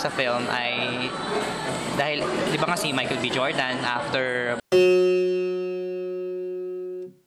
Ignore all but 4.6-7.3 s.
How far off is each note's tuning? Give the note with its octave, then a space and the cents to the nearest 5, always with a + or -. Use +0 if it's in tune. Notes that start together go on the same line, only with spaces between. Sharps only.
F#3 -25